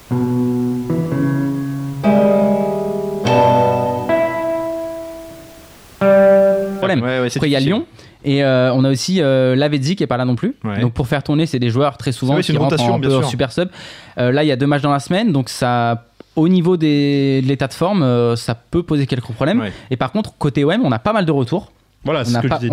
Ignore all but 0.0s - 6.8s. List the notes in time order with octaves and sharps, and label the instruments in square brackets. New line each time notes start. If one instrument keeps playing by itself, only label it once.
[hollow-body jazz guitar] B2
E3
C#3
[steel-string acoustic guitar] D#2 G3 G#3 E5
G2 B2 C5 D#5 A5
[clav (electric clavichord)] E4
G3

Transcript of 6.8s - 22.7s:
Après, il y a. Lyon et euh, on a aussi euh, Lavezzi qui est pas là non plus. Ouais. Donc pour faire tourner, c'est des joueurs très souvent qui une rentrent rotation, en, un bien peu en sûr. super sub. Euh, là, il y a deux matchs dans la semaine, donc ça, au niveau des, de l'état de forme, euh, ça peut poser quelques problèmes. Ouais. Et par contre, côté OM, on a pas mal de retours. Voilà, c'est on ce a que pas- je disais.